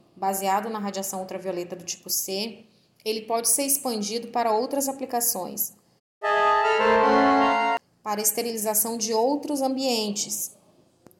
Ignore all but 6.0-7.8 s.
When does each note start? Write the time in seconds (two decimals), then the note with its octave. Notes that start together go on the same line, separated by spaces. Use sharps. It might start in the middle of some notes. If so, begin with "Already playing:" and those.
6.23 G#4 D#5 E5 A5
6.64 A4 B5 F6
6.79 A3 A#4 C5 A5
7.02 A3 C#4 F#5 B5 C6
7.40 F5 A#5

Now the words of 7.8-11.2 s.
para esterilização de outros ambientes.